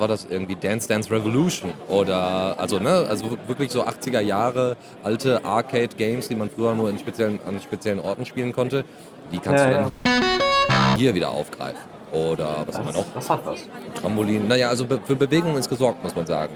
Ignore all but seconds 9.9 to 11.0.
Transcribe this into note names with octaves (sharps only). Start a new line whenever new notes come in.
B3
F#4
C#5
C2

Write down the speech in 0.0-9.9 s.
war das irgendwie Dance Dance Revolution oder also ne, also wirklich so 80er Jahre alte Arcade Games, die man früher nur in speziellen an speziellen Orten spielen konnte, die kannst Ja, du dann ja.